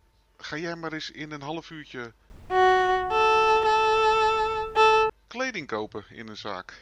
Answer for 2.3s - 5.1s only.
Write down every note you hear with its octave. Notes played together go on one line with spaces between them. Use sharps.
F#4
A4
A4
A4